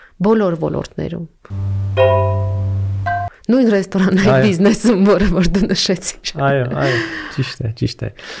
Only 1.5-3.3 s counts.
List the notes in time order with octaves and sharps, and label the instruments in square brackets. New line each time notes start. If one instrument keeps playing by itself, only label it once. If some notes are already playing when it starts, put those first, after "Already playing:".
Already playing: [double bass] G2
[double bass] G2 [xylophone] G4 C5 E5 G5 B5
[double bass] G2
[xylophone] F5 C6 G6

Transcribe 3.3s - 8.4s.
նույն ռեստորանների բիզնեսում, որը որ դու նշեցիր։ Այո, այո, ճիշտ է, ճիշտ է։